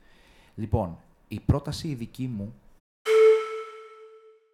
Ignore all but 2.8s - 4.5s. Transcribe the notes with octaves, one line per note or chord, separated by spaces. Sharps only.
A4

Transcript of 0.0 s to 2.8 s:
Λοιπόν, η πρόταση η δική μου